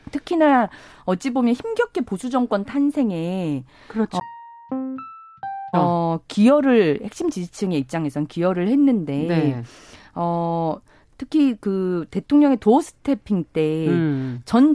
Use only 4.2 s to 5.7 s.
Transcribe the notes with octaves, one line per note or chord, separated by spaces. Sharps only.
A#5
C4
E6
G5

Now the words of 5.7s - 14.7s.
어, 기여를 핵심 지지층의 입장에선 기여를 했는데 네. 어 특히 그 대통령의 도어 스태핑 때전 음.